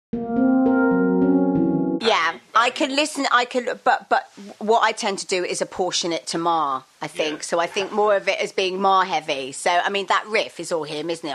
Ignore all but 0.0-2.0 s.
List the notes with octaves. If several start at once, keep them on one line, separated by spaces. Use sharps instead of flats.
A#3
C4
A#4
F#3
C#4
E3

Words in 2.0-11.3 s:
Um, yeah. I can listen. I can, but but what I tend to do is apportion it to Marr. I think Yeah. so. I think more of it as being Marr heavy. So I mean that riff is all him, isn't it?